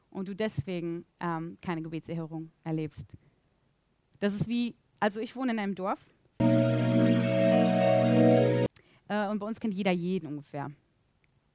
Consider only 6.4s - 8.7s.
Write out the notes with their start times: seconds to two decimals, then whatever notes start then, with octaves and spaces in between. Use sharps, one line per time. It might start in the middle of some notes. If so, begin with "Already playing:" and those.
Already playing: B2 F#3 A#3 D#4 A#4 C#5 E5
7.24 C#5 E5
7.41 E5
7.52 D#5 F#5
7.80 C#5 E5
8.08 B4 D#5
8.32 C#5
8.37 G#4 B4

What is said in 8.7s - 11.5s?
äh, und bei uns kennt jeder jeden ungefähr.